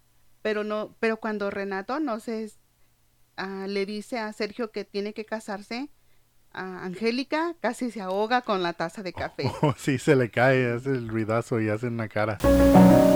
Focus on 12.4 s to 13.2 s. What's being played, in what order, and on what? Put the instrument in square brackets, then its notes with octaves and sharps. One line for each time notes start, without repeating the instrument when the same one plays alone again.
[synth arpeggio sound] B1 [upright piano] C#4
[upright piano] C#4
[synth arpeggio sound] B2 F#3 [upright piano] D4
[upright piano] D#4